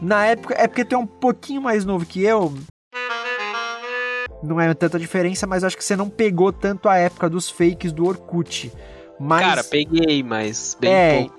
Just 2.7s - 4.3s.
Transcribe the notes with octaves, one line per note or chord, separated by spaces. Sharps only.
B3
A#3
B3
G#3
A#3
B3